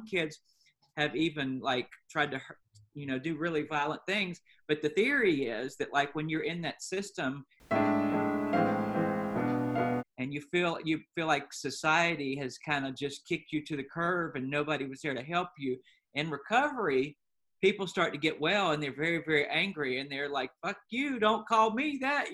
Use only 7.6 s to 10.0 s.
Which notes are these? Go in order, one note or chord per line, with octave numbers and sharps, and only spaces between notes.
A2 G#3 D4 E5
A2 G#3 D4
A2 E3 G#3 C4 F5
A2 E3 G#3 C4
B2 B3 D4
B2 B3 D4 F5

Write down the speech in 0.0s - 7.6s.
kids have even like tried to hurt, you know do really violent things. But the theory is that like when you're in that system